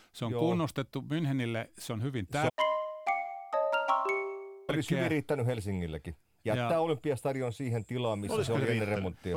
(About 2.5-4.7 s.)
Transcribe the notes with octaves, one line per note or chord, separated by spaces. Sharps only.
D#5 B5 C6 C7 F#7
F5 G5 D6 C7 C#7
C#5 D#5 A5 D#6
A#5 F6 F7
E5 G5 A#5 C6 C#6 E6
G4 C#7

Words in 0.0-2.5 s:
se on Joo. kunnostettu Münchenille, se on hyvin tärkeä.